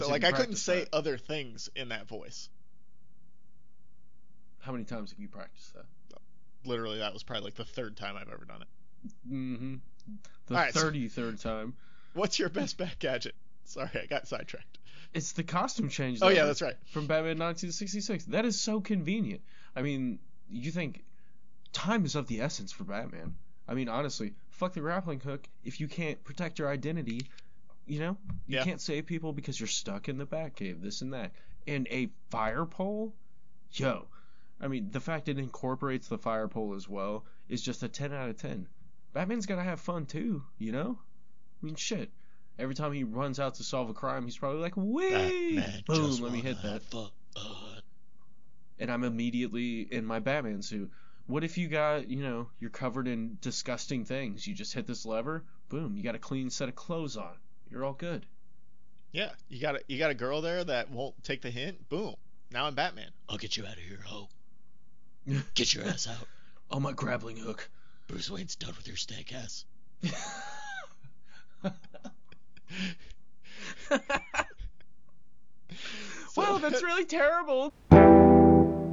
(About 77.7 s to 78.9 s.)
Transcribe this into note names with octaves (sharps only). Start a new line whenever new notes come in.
E2 E3 F#3 G3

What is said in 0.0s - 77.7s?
Though. Like I couldn't say that? other things in that voice. How many times have you practiced that? Literally, that was probably like the third time I've ever done it. Mm-hmm. The right, so- thirty-third time. What's your best back gadget? Sorry, I got sidetracked. It's the costume change. Oh yeah, that's right. from Batman 1966. That is so convenient. I mean, you think time is of the essence for Batman. I mean, honestly, fuck the grappling hook. If you can't protect your identity, you know, you Yeah. can't save people because you're stuck in the Batcave, this and that. And a fire pole, yo, I mean, the fact it incorporates the fire pole as well is just a 10 out of 10. Batman's gotta have fun too, you know? I mean, shit. Every time he runs out to solve a crime, he's probably like, "Wee!" Boom, let me hit that and I'm immediately in my Batman suit. What if you got, you know, you're covered in disgusting things? You just hit this lever, boom, you got a clean set of clothes on. You're all good. Yeah, you got a, you got a girl there that won't take the hint. Boom. Now I'm Batman. I'll get you out of here, ho. Get your ass out. On my grappling hook. Bruce Wayne's done with your stank ass. well, that's really terrible.